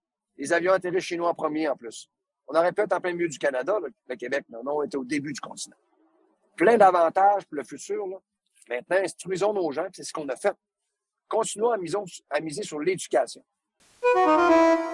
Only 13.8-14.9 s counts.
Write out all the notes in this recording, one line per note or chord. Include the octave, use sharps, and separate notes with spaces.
B4
F#4
D#4
F4
E4